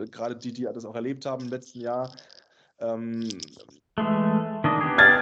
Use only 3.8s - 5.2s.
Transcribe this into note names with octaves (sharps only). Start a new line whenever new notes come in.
E3 G#3 A3
D#3 D4 D#5
B3 G4 G#4
F6 G#6 A6